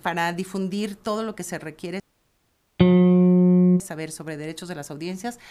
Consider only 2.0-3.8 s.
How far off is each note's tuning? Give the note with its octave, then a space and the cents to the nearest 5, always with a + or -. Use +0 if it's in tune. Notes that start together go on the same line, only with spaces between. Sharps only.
F#3 -45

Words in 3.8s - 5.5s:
saber sobre derechos de las audiencias